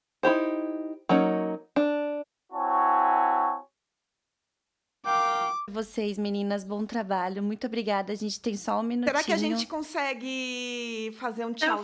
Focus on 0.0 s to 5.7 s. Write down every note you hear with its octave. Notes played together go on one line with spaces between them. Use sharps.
D#4 E4 G4 C5
F#3 A#3 C#4 D#4
D4
C4 E4 F#4 C#5 G#5 A5
A#4 F5 G5 D6